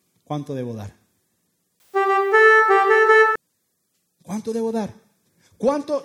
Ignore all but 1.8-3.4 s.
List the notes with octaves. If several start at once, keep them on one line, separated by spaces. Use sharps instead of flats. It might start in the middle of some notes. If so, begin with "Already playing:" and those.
G4
G4
A4
G4
A4
A4